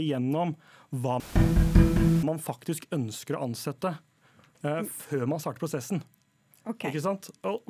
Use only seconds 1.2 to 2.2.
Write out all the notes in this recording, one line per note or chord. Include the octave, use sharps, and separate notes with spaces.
E3
E3
E3
E3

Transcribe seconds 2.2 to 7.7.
man faktisk ønsker å ansette uh, før man starter prosessen. Okay. Ikke sant? Og